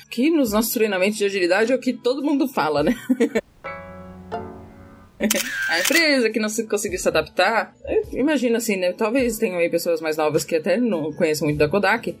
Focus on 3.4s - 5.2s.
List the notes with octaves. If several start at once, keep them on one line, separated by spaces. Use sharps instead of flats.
F2 E3 F#3 E4 C#5 B6 C#7
A1 F#2 A4 F5